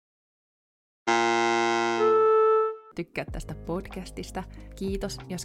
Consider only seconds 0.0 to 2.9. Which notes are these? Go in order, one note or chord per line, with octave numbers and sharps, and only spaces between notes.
A#2
A4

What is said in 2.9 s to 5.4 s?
tykkäät tästä podcastista, kiitos, jos